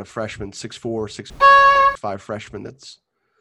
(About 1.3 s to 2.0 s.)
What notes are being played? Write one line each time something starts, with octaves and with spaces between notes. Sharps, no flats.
C#5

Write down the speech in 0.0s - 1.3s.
a freshman, six four, six